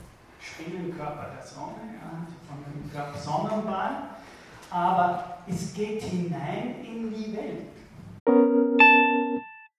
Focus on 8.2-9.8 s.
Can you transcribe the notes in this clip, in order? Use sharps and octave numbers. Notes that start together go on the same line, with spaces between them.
B3 C#4 A#4
A5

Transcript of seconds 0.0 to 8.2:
Spinnenkörper der Sonne, ja, von dem Körper Sonnenball, aber es geht hinein in die Welt.